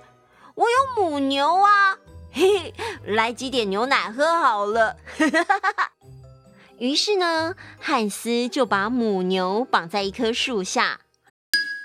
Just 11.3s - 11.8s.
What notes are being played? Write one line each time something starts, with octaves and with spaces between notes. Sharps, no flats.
G#6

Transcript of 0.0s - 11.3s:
我有母牛啊，嘿嘿，来挤点牛奶喝好了。于是呢，汉斯就把母牛绑在一棵树下，